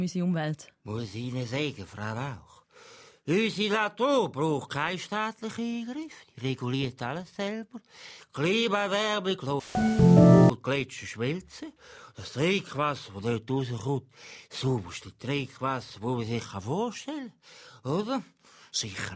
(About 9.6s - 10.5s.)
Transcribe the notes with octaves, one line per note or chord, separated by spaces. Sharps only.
A3 F#5
C3 F3 A4
B2 F3 D#4 D5 E5
G4